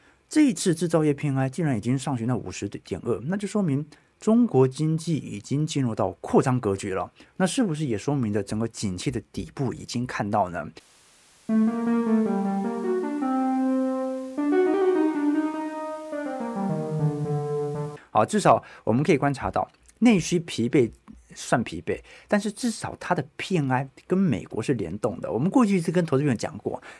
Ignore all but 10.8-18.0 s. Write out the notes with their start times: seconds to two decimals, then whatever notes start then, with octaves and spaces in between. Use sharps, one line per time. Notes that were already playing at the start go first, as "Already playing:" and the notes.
11.49 A3
11.67 A#3
11.87 A#3
12.06 A3
12.26 G3
12.45 G3
12.64 A#3
12.84 F#4
13.03 D4
13.22 C4
14.38 D4
14.52 F#4
14.66 D#4
14.74 G4
14.82 F#4
14.95 D#4
15.15 D4
15.34 D#4
15.54 D#4
16.12 D4
16.26 C4
16.40 A#3
16.56 G3
16.69 D#3
16.99 D3
17.25 D3
17.75 D3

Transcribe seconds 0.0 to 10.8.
这一次制造业 PMI 竟然已经上行到五十点二，那就说明 中国经济已经进入到扩张格局了。那是不是也说明着整个景气的底部已经看到呢？